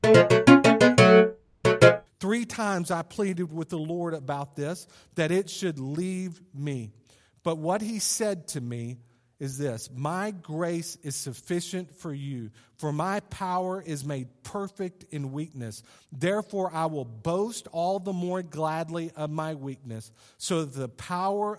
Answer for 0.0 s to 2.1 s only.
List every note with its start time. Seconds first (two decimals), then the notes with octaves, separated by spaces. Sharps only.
0.04 A3
0.14 F3 G#3
0.30 F#3 A3
0.47 C#4 F4
0.64 A3 C#4
0.81 G#3 B3
0.98 F#3 A3
1.65 F#3 A3
1.82 F3 G#3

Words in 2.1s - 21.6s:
Three times I pleaded with the Lord about this, that it should leave me. But what he said to me is this My grace is sufficient for you, for my power is made perfect in weakness. Therefore, I will boast all the more gladly of my weakness, so that the power